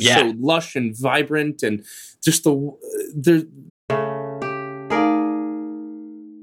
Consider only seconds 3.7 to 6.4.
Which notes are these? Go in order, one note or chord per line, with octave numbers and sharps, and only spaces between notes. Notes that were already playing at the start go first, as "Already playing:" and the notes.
C#3 A3
G4
A3 D#4 G#4 A#4 D5 F5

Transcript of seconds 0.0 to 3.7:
Yeah. so lush and vibrant, and just the the